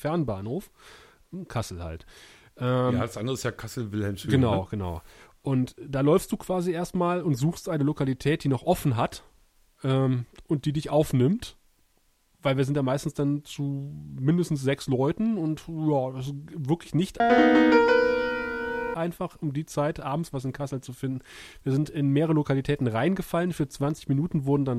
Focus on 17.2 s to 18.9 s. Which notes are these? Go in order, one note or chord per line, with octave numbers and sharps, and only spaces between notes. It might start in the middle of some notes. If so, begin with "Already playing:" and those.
Already playing: A#3
B3
D#4
D#4
A#4
B4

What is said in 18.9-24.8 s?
einfach, um die Zeit abends was in Kassel zu finden. Wir sind in mehrere Lokalitäten reingefallen, für 20 Minuten wurden dann